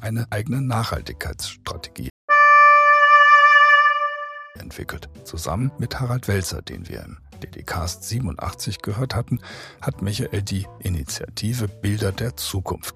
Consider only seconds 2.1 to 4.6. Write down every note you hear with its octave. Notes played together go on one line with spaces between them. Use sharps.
D5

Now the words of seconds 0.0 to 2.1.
eine eigene Nachhaltigkeitsstrategie